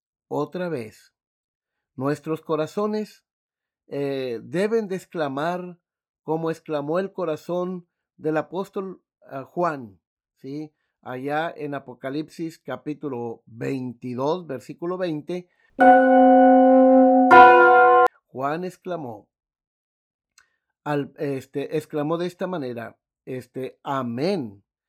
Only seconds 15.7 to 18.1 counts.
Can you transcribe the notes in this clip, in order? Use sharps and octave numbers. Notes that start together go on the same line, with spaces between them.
C4 F#5
F4 B4 F#5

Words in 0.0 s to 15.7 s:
otra vez. Nuestros corazones eh, deben de exclamar como exclamó el corazón del apóstol eh, Juan, ¿sí? Allá en Apocalipsis capítulo 22, versículo 20,